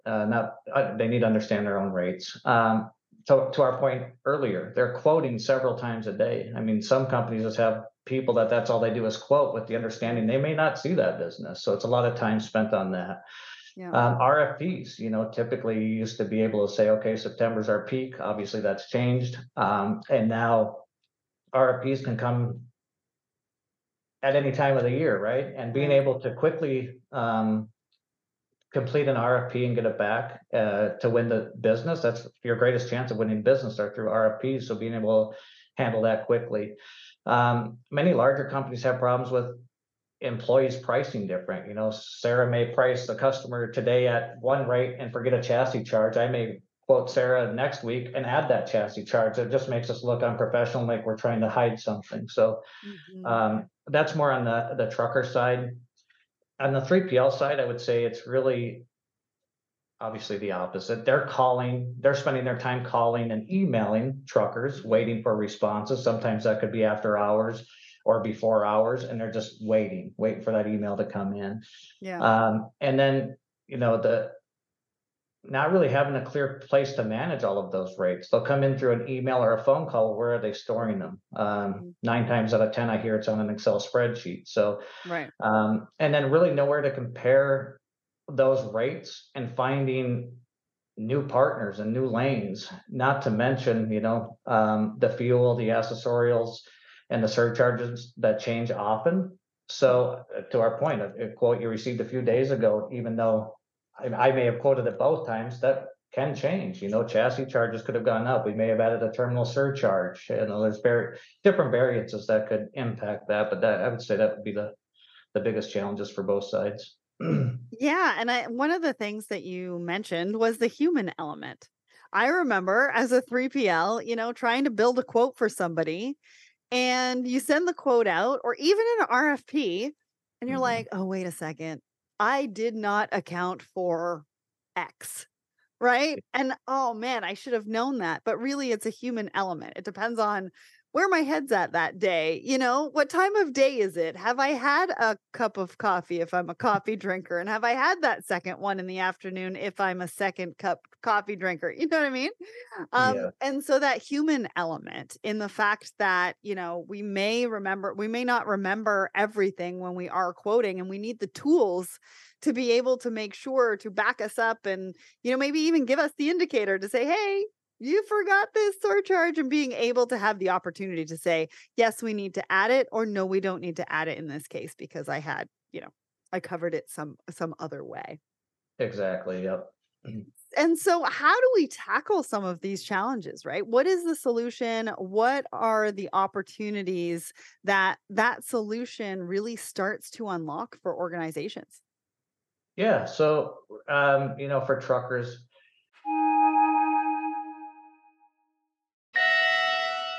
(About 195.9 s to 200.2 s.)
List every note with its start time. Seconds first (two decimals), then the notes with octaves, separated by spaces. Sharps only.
196.04 D#4 G#5
199.16 E5 F#5 A#6